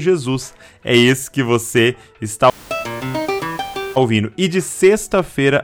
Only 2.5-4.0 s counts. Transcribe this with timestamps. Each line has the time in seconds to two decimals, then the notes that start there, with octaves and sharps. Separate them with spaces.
2.71 E5
2.85 A#2
3.02 C3
3.14 D#4
3.28 G4
3.42 E3
3.59 G5
3.76 G4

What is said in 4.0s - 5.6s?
ouvindo. E de sexta-feira